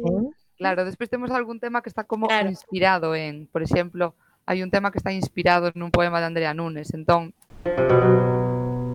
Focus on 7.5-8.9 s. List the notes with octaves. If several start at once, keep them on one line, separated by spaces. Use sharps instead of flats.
F3
C3
B2
F#3